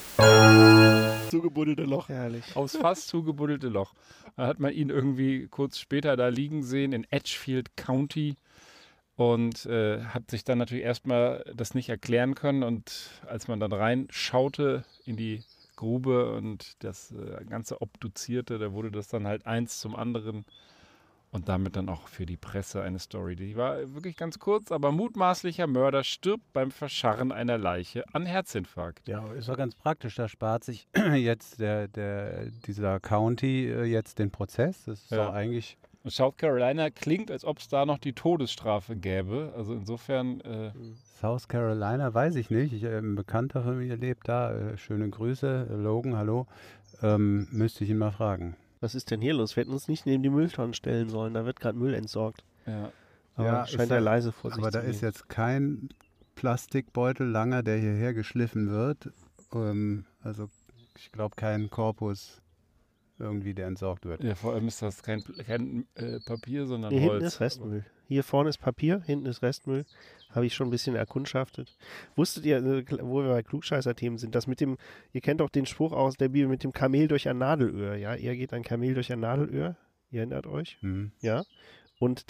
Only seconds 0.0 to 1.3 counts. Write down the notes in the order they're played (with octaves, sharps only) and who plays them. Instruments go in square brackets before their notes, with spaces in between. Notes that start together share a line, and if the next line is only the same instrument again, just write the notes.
[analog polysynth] A2 G#5 F6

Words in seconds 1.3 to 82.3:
zugebuddelte Loch. Herrlich. Aufs fast zugebuddelte Loch. Da hat man ihn irgendwie kurz später da liegen sehen in Edgefield County und äh, hat sich dann natürlich erstmal das nicht erklären können. Und als man dann reinschaute in die Grube und das äh, Ganze obduzierte, da wurde das dann halt eins zum anderen. Und damit dann auch für die Presse eine Story. Die war wirklich ganz kurz, aber mutmaßlicher Mörder stirbt beim Verscharren einer Leiche an Herzinfarkt. Ja, ist doch ganz praktisch. Da spart sich jetzt der, der, dieser County äh, jetzt den Prozess. Das ist Ja. eigentlich Und South Carolina klingt, als ob es da noch die Todesstrafe gäbe. Also insofern, äh, South Carolina, weiß ich nicht. Ich, äh, ein Bekannter von mir lebt da. Äh, schöne Grüße. Äh, Logan, hallo. Ähm, müsste ich ihn mal fragen. Was ist denn hier los? Wir hätten uns nicht neben die Mülltonnen stellen sollen. Da wird gerade Müll entsorgt. ja. Aber Ja, scheint ist er leise vor sich Aber zu da ist gehen. jetzt kein Plastikbeutel langer, der hierher geschliffen wird. Ähm, also ich glaube kein Korpus irgendwie, der entsorgt wird. ja, vor allem ist das kein, kein äh, Papier, sondern hinten Holz. ist Restmüll. Hier vorne ist Papier, hinten ist Restmüll. Habe ich schon ein bisschen erkundschaftet. Wusstet ihr, äh, wo wir bei Klugscheißer-Themen sind, dass mit dem, ihr kennt doch den Spruch aus der Bibel mit dem Kamel durch ein Nadelöhr, ja? Er geht ein Kamel durch ein Nadelöhr. Ihr erinnert euch? Hm. Ja. Und